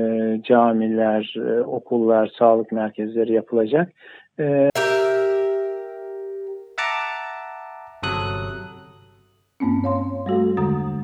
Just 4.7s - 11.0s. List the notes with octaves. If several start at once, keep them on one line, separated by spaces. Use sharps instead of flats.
G4 A#4 E5
E5 F#5 A5 A#5 D6
G1 C3 F#3 A4 D#6 F#6
G2 A#3 C4 C#4
C#5 F5 C6
G3 A3 F#4 A4
E2 D3 G#3 A#5 D#6